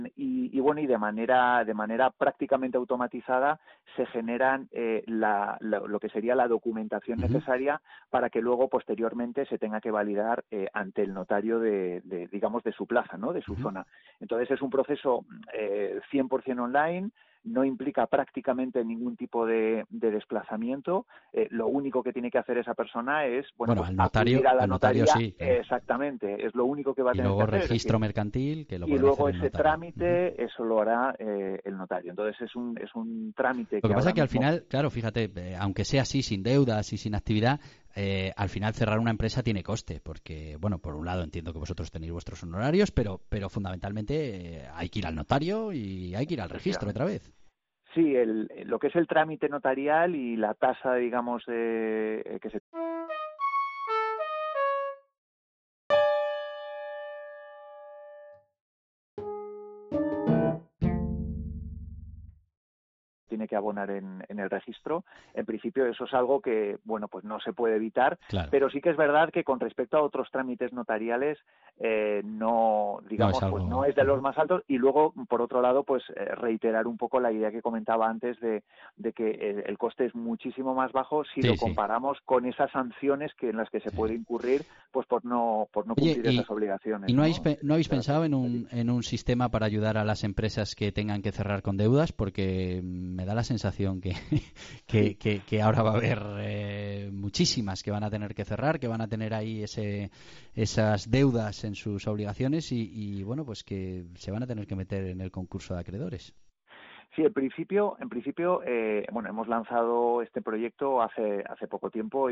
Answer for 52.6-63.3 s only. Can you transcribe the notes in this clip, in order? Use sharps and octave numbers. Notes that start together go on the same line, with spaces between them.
E4
D#5
C#6
A4
D#5
C#5
D5 G#5
G#4
D4 D#4 D5
G#4
C2 E3 A#3 B4
F#1 D2 D3 F3